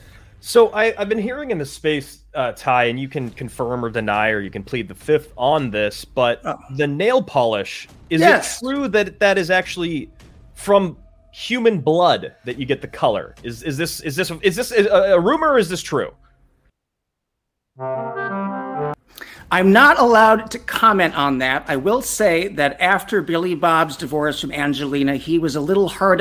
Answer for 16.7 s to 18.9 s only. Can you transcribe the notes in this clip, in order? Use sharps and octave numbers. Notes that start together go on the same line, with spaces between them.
C3
A#3
G4
G3
C4
D3